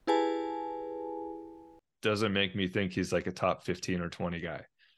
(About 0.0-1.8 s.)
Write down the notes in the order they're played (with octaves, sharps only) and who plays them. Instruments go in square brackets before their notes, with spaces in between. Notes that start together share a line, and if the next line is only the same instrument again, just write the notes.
[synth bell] E4 G4 G#4 B4 G#5 A5